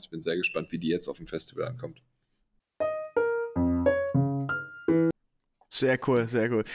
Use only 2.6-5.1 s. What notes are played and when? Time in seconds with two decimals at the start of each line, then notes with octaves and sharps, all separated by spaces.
2.80 D#5
3.16 A#4
3.56 F2
3.86 C#5
4.14 C#3
4.49 F6
4.88 E3